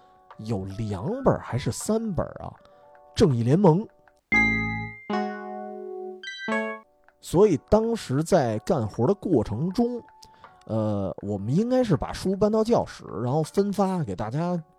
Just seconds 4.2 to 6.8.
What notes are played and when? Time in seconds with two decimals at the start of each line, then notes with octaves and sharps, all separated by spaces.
4.32 A1 G#4 B6 C7
5.10 G#3 F#4
6.23 G6 B6
6.48 A3 C#5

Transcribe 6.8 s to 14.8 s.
所以当时在干活的过程中。呃，我们应该是把书搬到教室，然后分发给大家，